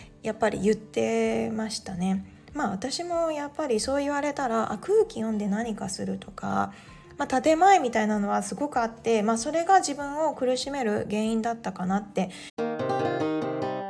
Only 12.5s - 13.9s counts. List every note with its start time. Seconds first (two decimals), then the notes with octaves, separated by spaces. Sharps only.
12.58 D#3 A#3
12.79 C3
12.89 G4
12.99 D#3
13.05 F4
13.20 D#3 D#4
13.42 C3 C4
13.62 G3 D#4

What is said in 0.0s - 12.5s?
やっぱり言ってましたね。まあ私もやっぱりそう言われたらあ空気読んで何かするとかまあ、建前みたいなのはすごくあって、まあ、それが自分を苦しめる原因だったかなって